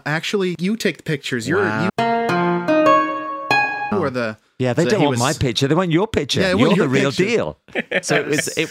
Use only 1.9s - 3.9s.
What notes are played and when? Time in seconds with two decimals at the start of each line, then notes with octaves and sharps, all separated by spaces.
1.98 A#3
2.29 F3
2.68 D#4
2.86 C#5
3.51 G#5